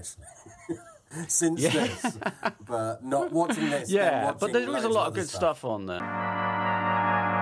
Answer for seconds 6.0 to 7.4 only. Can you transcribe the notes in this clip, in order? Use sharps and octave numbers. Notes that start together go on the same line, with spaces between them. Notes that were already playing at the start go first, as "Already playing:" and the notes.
Already playing: G#2 F#3 A#3 D4
B5
A#5
G#5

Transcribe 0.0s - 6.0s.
actually. Since Yeah. this, but not watching this. Yeah, watching but there is loads a lot of good stuff on there.